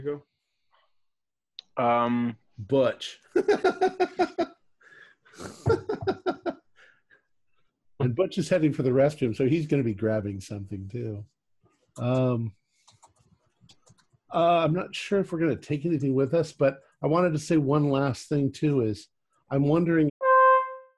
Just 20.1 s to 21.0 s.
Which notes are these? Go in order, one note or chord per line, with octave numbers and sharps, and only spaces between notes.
C5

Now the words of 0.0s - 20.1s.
go? Um, Butch. and Butch is heading for the restroom, so he's going to be grabbing something too. Um, uh, I'm not sure if we're going to take anything with us, but I wanted to say one last thing too. Is I'm wondering